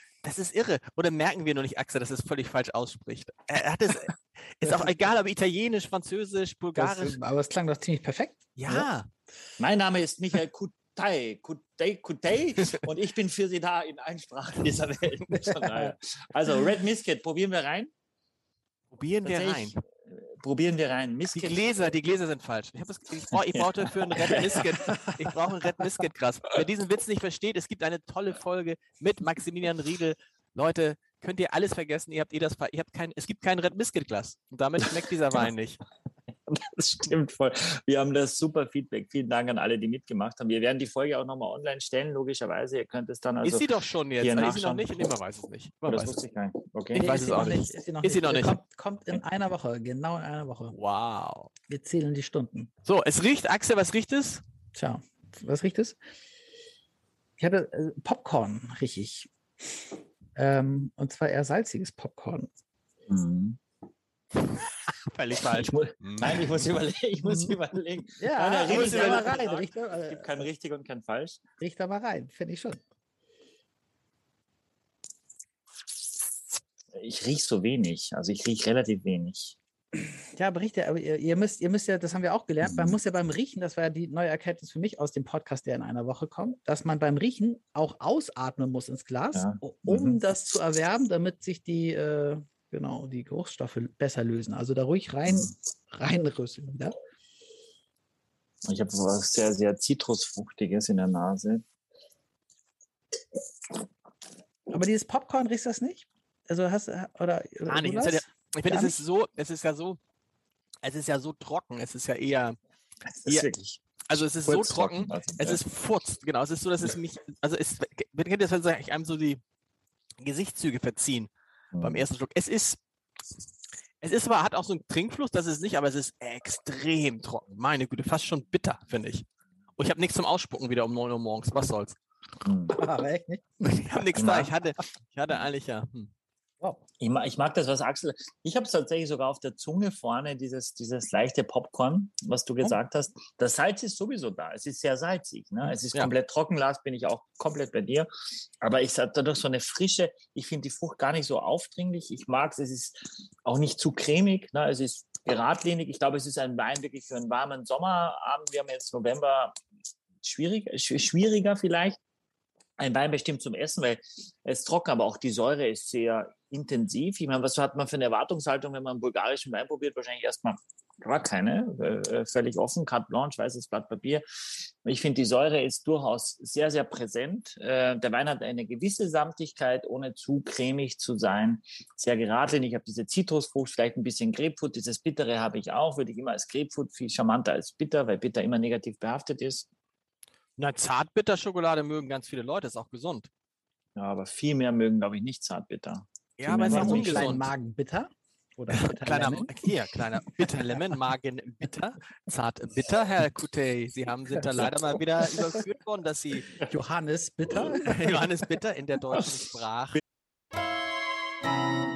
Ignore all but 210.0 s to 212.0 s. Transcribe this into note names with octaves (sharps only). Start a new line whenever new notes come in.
E4 C#5 F5 C6
C3 E3 B3 C#4 E4 A#5 B5 A#6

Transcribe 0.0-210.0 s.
das ist irre. Oder merken wir nur nicht, Axel, dass es völlig falsch ausspricht? Er hat es, ist auch egal, ob italienisch, französisch, bulgarisch. Das, aber es klang doch ziemlich perfekt. Ja. Mein Name ist Michael Kutay, Kutay, Kutay und ich bin für Sie da in allen Sprachen dieser Welt. Also Red Misket, probieren wir rein. Probieren wir rein. Probieren wir rein. Die Misket. Gläser, die Gläser sind falsch. Ich, das, ich, brauch, ich brauchte für einen Red Misket, ich brauche einen Red Misket Gras. Wer diesen Witz nicht versteht, es gibt eine tolle Folge mit Maximilian Riedel. Leute, könnt ihr alles vergessen, ihr habt eh das, ihr habt kein, es gibt kein Red Misket Glas. Und damit schmeckt dieser Wein nicht. Das stimmt voll. Wir haben das super Feedback. Vielen Dank an alle, die mitgemacht haben. Wir werden die Folge auch nochmal online stellen, logischerweise. Ihr könnt es dann also. ist sie doch schon jetzt? Ist sie noch nicht? Nee, man weiß es nicht. Man das weiß es. wusste ich gar nicht. Okay. Ich Nee, weiß ist es sie auch noch nicht. Ist sie noch Ist sie noch nicht. Kommt, kommt in einer Woche, genau in einer Woche. Wow. Wir zählen die Stunden. So, es riecht, Axel, was riecht es? Tja, was riecht es? Ich hatte äh, Popcorn, richtig. Ähm, und zwar eher salziges Popcorn. Mhm. Völlig falsch. Ich muss, nein, ich muss überlegen. Ich muss überlegen. Ja, Nein, da rede ich riech da selber mal rein. Es äh, gibt kein richtig und kein falsch. riech da mal rein, finde ich schon. Ich riech so wenig. Also ich riech relativ wenig. Ja, aber riecht ja, aber ihr, ihr müsst, ihr müsst ja, das haben wir auch gelernt, man Mhm. muss ja beim Riechen, das war ja die neue Erkenntnis für mich aus dem Podcast, der in einer Woche kommt, dass man beim Riechen auch ausatmen muss ins Glas, Ja. um Mhm. das zu erwärmen, damit sich die, äh, genau, die Geruchsstoffe besser lösen. Also da ruhig rein, reinrüsseln wieder. Ich habe was sehr, sehr Zitrusfruchtiges in der Nase. Aber dieses Popcorn riechst du das nicht? Also hast du, oder, oder Gar nicht. Es ja? Ich finde, es ist so, es ist ja so, es ist ja so trocken. Es ist ja eher, Das ist Ja. wirklich also es ist so trocken. Also, Es ja. ist furzt, genau. Es ist so, dass es mich, also es, wenn kennt das, wenn sich einem so die Gesichtszüge verziehen beim ersten Schluck. Es ist, es ist aber, hat auch so einen Trinkfluss, das ist nicht, aber es ist extrem trocken. Meine Güte, fast schon bitter, finde ich. Und ich habe nichts zum Ausspucken wieder um 9 Uhr morgens. Was soll's? Hm. Aber echt nicht? Ich habe nichts da. Ich hatte, ich hatte eigentlich ja. Hm. Wow. Ich mag, ich mag das, was Axel. Ich habe es tatsächlich sogar auf der Zunge vorne, dieses, dieses leichte Popcorn, was du gesagt hast. Das Salz ist sowieso da. Es ist sehr salzig. Ne? Es ist Ja. komplett trocken, Lars, bin ich auch komplett bei dir. Aber ich habe dadurch so eine Frische. Ich finde die Frucht gar nicht so aufdringlich. Ich mag es. Es ist auch nicht zu cremig. Ne? Es ist geradlinig. Ich glaube, es ist ein Wein wirklich für einen warmen Sommerabend. Wir haben jetzt November schwierig, sch- schwieriger vielleicht. ein Wein bestimmt zum Essen, weil es trocken, aber auch die Säure ist sehr intensiv. Ich meine, was hat man für eine Erwartungshaltung, wenn man einen bulgarischen Wein probiert? Wahrscheinlich erstmal gar keine, äh, völlig offen, carte blanche, weißes Blatt Papier. Ich finde, die Säure ist durchaus sehr, sehr präsent. Äh, der Wein hat eine gewisse Samtigkeit, ohne zu cremig zu sein. Sehr geradlinig. Ich habe diese Zitrusfrucht, vielleicht ein bisschen Grapefruit. Dieses Bittere habe ich auch, würde ich immer als Grapefruit viel charmanter als bitter, weil bitter immer negativ behaftet ist. Na, Zartbitterschokolade mögen ganz viele Leute, ist auch gesund. Ja, aber viel mehr mögen, glaube ich, nicht Zartbitter. Ja, aber es ist auch ungesund. Magen bitter? Oder kleiner, hier, kleiner Bitter Lemon, Magen bitter, zart bitter, Herr Kutey. Sie haben, sind da leider mal wieder überführt worden, dass Sie Johannes Bitter, Johannes Bitter in der deutschen Sprache.